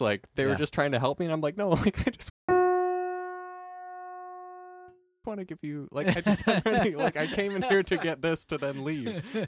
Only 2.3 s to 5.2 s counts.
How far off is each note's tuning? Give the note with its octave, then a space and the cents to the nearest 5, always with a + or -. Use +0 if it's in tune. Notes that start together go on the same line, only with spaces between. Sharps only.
F#4 -35